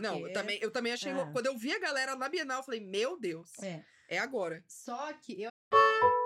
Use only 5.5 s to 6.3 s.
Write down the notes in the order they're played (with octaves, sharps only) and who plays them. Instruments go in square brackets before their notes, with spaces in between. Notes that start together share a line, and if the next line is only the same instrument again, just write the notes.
[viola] A4 [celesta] C#5 C#6
[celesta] B4 B5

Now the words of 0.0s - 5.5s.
Não, eu Porque- também, eu também achei É. Quando eu vi a galera na Bienal, eu falei, meu Deus, É. é agora. Só que eu